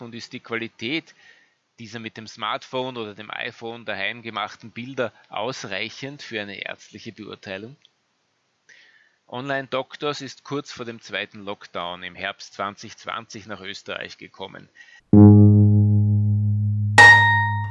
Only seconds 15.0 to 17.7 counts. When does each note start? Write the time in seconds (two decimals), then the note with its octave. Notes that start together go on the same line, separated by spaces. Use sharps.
15.13 G#2
16.98 A#5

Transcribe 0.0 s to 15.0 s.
Und ist die Qualität dieser mit dem Smartphone oder dem iPhone daheim gemachten Bilder ausreichend für eine ärztliche Beurteilung? Online Doctors ist kurz vor dem zweiten Lockdown im Herbst 2020 nach Österreich gekommen.